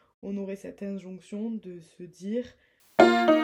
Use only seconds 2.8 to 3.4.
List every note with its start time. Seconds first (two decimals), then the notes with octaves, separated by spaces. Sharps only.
2.99 A#3 F4
3.28 D#4